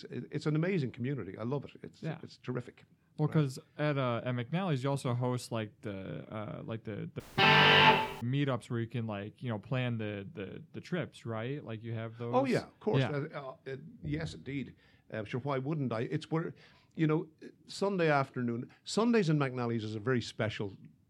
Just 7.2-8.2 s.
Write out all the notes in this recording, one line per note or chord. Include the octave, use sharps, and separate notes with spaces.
G3 A4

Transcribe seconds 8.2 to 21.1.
meetups where you can like you know plan the the, the trips, right? Like you have those. Oh yeah, of course. Yeah. Uh, uh, uh, yes, indeed. Uh, sure, why wouldn't I? It's where, you know, Sunday afternoon. Sundays in McNally's is a very special.